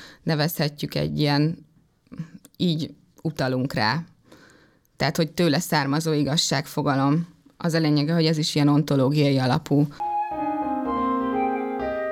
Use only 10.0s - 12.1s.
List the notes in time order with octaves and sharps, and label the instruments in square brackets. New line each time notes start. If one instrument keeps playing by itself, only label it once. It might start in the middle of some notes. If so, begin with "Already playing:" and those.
Already playing: [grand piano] F4 [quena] G#5
[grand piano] D#4
D4
C4
[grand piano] A#3 [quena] C6
[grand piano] C4
G4
[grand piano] G#4 [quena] G5
[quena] F5
[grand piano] G4 [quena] D#5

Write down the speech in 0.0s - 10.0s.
nevezhetjük egy ilyen, így utalunk rá. Tehát, hogy tőle származó igazságfogalom. Az a lényege, hogy ez is ilyen ontológiai alapú.